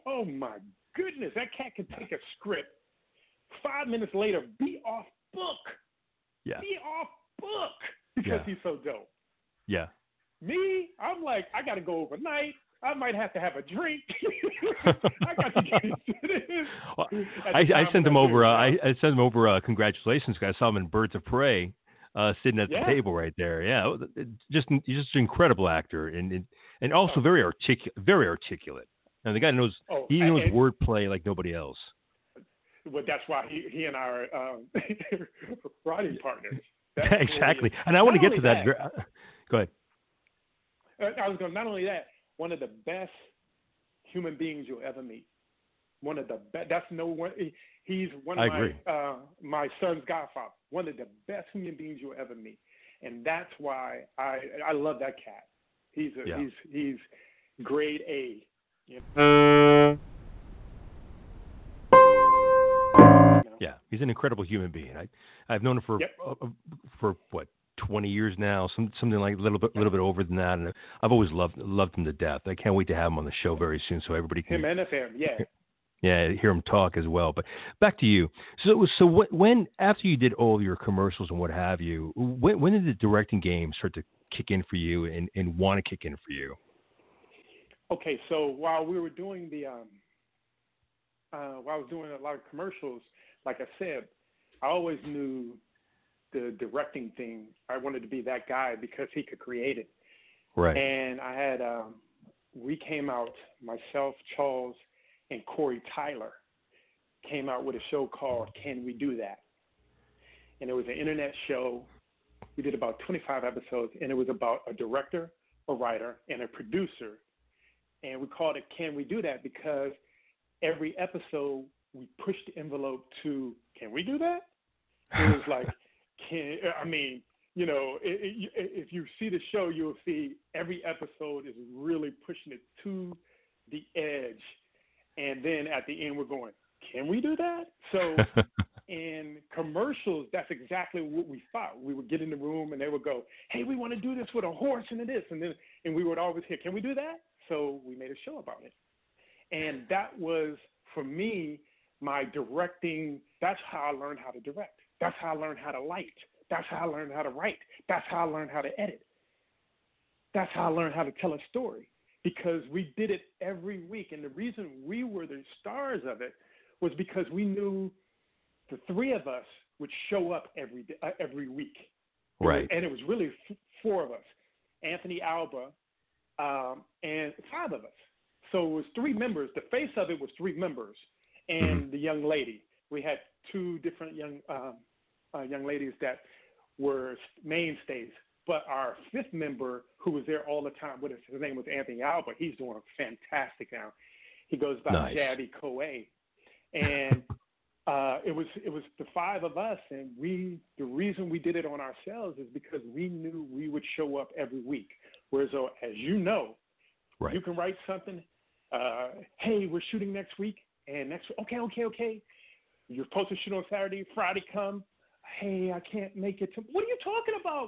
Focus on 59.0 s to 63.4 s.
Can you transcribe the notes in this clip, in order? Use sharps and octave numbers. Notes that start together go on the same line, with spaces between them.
D3
C5
A1 D4 C6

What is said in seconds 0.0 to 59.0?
oh my goodness, that cat can take a script, five minutes later, be off book, Yeah. be off book because Yeah. he's so dope. Yeah. Me, I'm like, I got to go overnight. I might have to have a drink. I got to get into this. Well, I, I sent him over. Uh. I, I sent him over. Uh, congratulations, guys. I saw him in Birds of Prey, uh, sitting at the table right there. Yeah, just just an incredible actor, and and, also Oh. very articulate. Very articulate. And the guy knows Oh, he knows and- wordplay like nobody else. Well, that's why he, he and I are um, writing partners. Exactly. And I want to get to only that. Go ahead. Uh, I was going. Not only that, one of the best human beings you'll ever meet. One of the best. That's no one. He's one of I my agree. uh, my son's godfather. One of the best human beings you'll ever meet, and that's why I I love that cat. He's a, Yeah. he's he's grade A. You